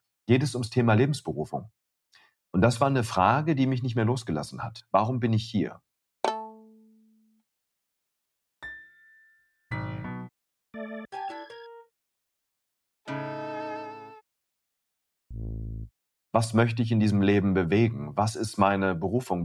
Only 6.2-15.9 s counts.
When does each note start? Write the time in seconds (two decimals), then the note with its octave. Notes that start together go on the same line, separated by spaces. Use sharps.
6.24 A3 A4
8.63 A6
9.71 G#1 B2 D#3 F#3 B6
10.04 B2 F#3
10.74 A3 D5
11.12 G4 G#5 A5 G#6
11.29 D4 E4 A4
11.50 A#4
13.08 A2 C#3 D#4 A4
15.31 A1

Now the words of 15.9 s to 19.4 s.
Was möchte ich in diesem Leben bewegen? Was ist meine Berufung?